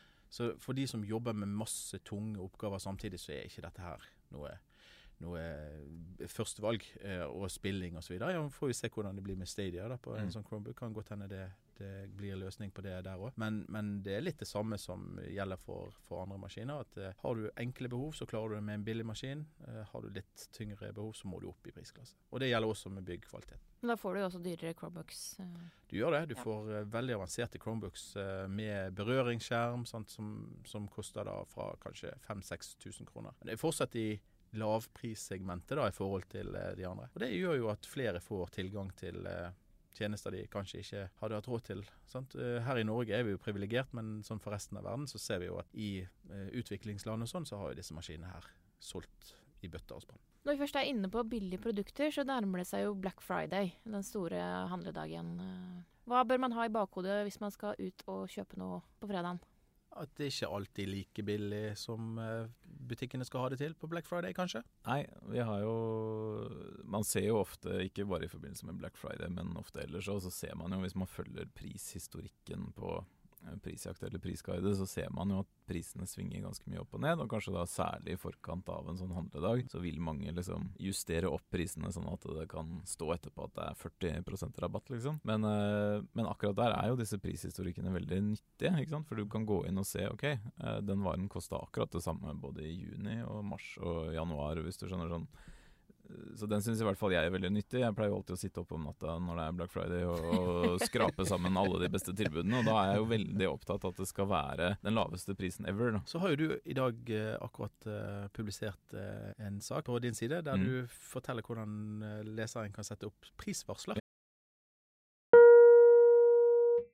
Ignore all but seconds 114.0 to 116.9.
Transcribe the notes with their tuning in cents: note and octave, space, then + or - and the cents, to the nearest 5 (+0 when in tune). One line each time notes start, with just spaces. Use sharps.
A#4 +30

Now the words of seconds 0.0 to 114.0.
Så for de som jobber med masse tunge oppgaver samtidig, så er ikke dette her noe, noe førstevalg. eh, Og spilling osv. Ja, får vi se hvordan det blir med Stadia da, på en Mm. sånn Chromebook. Kan godt hende det, det blir løsning på det der òg. Men, men det er litt det samme som gjelder for, for andre maskiner. At uh, har du enkle behov, så klarer du det med en billig maskin. Uh, har du litt tyngre behov, så må du opp i prisklasse. Og det gjelder også med byggkvalitet. Men da får du jo også dyrere Chromebooks. eh. Du gjør det. Du Ja. får veldig avanserte Chromebooks med berøringsskjerm, sant, som, som koster da fra kanskje 5000-6000 kroner. Men det er fortsatt i lavprissegmentet da i forhold til de andre. Og Det gjør jo at flere får tilgang til tjenester de kanskje ikke hadde hatt råd til. Sant? Eh, Her i Norge er vi jo privilegert, men sånn for resten av verden så ser vi jo at i eh, utviklingsland og sånn, så har jo disse maskinene her solgt i bøtter og spann. Når vi først er inne på billige produkter, så nærmer det seg jo Black Friday, den store handledagen. eh. Hva bør man ha i bakhodet hvis man skal ut og kjøpe noe på fredagen? At det ikke alltid er like billig som eh, butikkene skal ha det til på Black Friday, kanskje? Nei, vi har jo Man ser jo ofte, ikke bare i forbindelse med Black Friday, men ofte ellers òg, så ser man jo hvis man følger prishistorikken på Prisjakt eller prisguide, så ser man jo at prisene svinger ganske mye opp og ned. Og kanskje da særlig i forkant av en sånn handledag, så vil mange liksom justere opp prisene sånn at det kan stå etterpå at det er 40% rabatt, liksom. Men, eh, men akkurat der er jo disse prishistorikkene veldig nyttige, ikke sant. For du kan gå inn og se ok, eh, den varen kosta akkurat det samme både i juni og mars og januar, hvis du skjønner sånn. Så den syns i hvert fall jeg er veldig nyttig. Jeg pleier jo alltid å sitte oppe om natta når det er Black Friday og, skrape sammen alle de beste tilbudene, og da er jeg jo veldig opptatt av at det skal være den laveste prisen ever. Da. Så har jo du i dag eh, akkurat eh, publisert eh, en sak på din side der Mm. du forteller hvordan leseren kan sette opp prisvarsler.